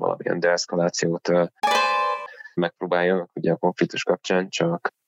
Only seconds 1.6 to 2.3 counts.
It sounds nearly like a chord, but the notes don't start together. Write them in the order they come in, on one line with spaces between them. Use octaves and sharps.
G#5 D5 B4 C5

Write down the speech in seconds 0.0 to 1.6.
valamilyen deeszkalációt